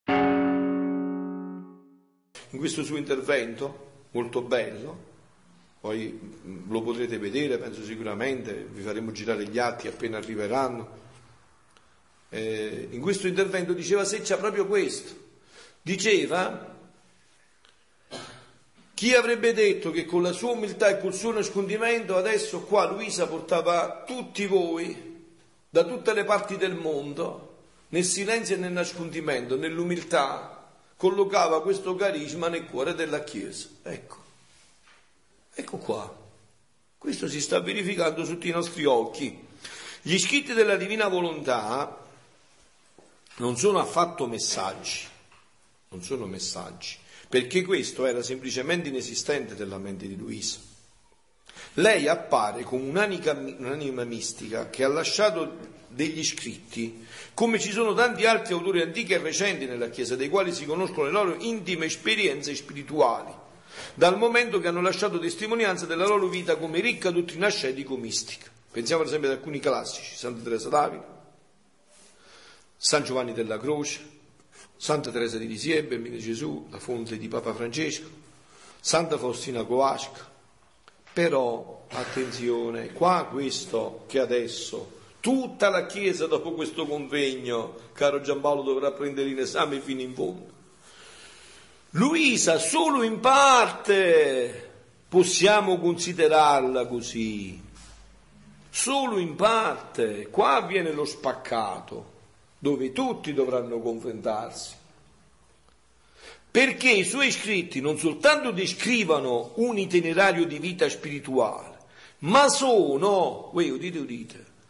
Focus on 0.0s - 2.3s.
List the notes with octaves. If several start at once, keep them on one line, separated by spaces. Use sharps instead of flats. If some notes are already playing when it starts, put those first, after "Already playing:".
F#3 C#4 G#4 D5 F#5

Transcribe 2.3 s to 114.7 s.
in questo suo intervento, molto bello, poi lo potrete vedere, penso sicuramente, vi faremo girare gli atti appena arriveranno. Eh, in questo intervento diceva Seccia proprio questo, diceva chi avrebbe detto che con la sua umiltà e col suo nascondimento adesso qua Luisa portava tutti voi da tutte le parti del mondo, nel silenzio e nel nascondimento, nell'umiltà, collocava questo carisma nel cuore della Chiesa. Ecco, ecco qua. Questo si sta verificando sotto i nostri occhi. Gli scritti della divina volontà non sono affatto messaggi, non sono messaggi perché questo era semplicemente inesistente nella mente di Luisa. Lei appare come un'anima mistica che ha lasciato degli scritti, come ci sono tanti altri autori antichi e recenti nella Chiesa, dei quali si conoscono le loro intime esperienze spirituali, dal momento che hanno lasciato testimonianza della loro vita come ricca dottrina scetico-mistica. Pensiamo ad esempio ad alcuni classici, Santa Teresa d'Avila, San Giovanni della Croce, Santa Teresa di Lisieux, Bambino Gesù, la fonte di Papa Francesco, Santa Faustina Kowalska. Però, attenzione, qua questo che adesso tutta la Chiesa dopo questo convegno, caro Giampaolo, dovrà prendere in esame fino in fondo. Luisa solo in parte possiamo considerarla così, solo in parte, qua avviene lo spaccato dove tutti dovranno confrontarsi. Perché i suoi scritti non soltanto descrivono un itinerario di vita spirituale, ma sono, voi udite, udite,